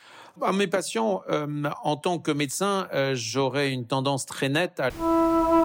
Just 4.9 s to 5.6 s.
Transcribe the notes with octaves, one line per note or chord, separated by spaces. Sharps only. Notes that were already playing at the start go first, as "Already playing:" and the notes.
E4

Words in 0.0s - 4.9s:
À mes patients, euh, en tant que médecin, euh, j'aurais une tendance très nette à